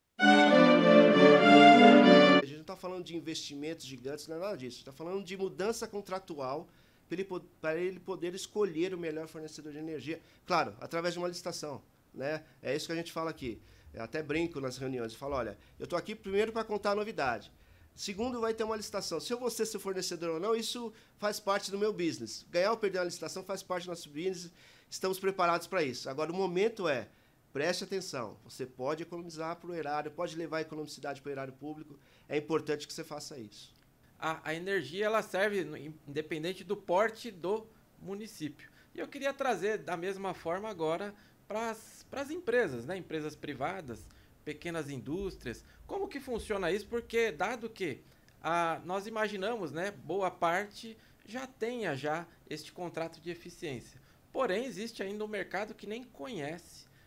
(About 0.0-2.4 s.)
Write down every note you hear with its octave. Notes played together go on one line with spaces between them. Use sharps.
G#3 D4 F#5
F3 B3 D4 D5
F3 A3 D4 D5
D3 F#3 C#4 D5
D3 G#3 D4 F5
D3 G#3 B3 D4
D3 F#3 C#4 D5